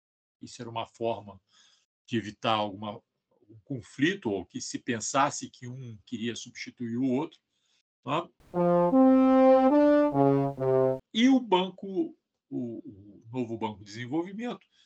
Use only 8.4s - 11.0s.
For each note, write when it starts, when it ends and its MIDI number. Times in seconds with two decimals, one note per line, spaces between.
8.55 8.86 53
8.92 9.68 60
9.70 10.05 62
10.12 10.45 49
10.58 10.90 48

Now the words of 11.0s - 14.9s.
E o banco, o, o novo Banco de Desenvolvimento,